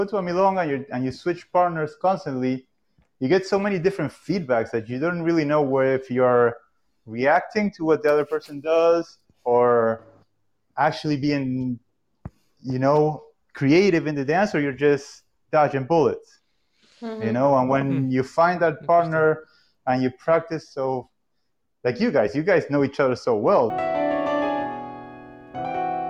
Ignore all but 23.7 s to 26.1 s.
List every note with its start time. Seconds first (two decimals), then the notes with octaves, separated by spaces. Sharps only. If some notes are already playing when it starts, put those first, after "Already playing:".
Already playing: C3 E3 F#4 F#5
23.78 E4 E5
23.95 D4 D5
24.11 C#4 C#5
24.26 D4 D5
24.42 G#4 G#5
24.58 B2
25.54 C3 E3 F#5
25.65 G5
25.74 F#4 F#5